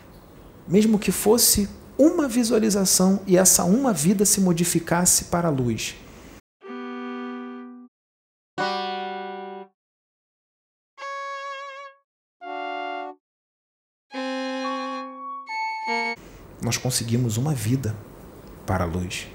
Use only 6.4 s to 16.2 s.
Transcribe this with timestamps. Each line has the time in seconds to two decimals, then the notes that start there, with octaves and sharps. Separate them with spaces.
6.62 B3 G4
8.58 G3 F#4
10.99 C#5
12.43 D4 F#4 F5
14.13 C4 G#5
14.64 C#6
15.49 A5 C#7
15.85 A#3 C#7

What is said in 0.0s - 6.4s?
mesmo que fosse uma visualização e essa uma vida se modificasse para a luz,